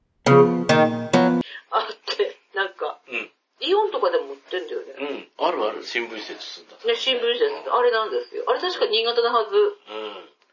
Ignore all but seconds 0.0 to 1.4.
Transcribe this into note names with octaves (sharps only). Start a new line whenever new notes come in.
C#3 F3 B3
A#2 D#3
F3 F#3 B3